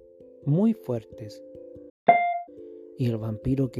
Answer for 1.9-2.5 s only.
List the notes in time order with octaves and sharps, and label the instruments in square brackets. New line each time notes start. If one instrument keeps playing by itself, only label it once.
[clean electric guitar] F5